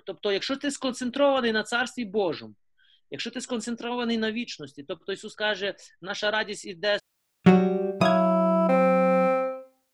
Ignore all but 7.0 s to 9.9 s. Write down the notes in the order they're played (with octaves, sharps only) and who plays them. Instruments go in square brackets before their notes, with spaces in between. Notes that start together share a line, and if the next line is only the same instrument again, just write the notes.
[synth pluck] F#3 [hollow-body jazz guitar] G3 F#4
[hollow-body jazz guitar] F#3 F5 [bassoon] E4 [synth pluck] D#6 G#6
[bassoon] C4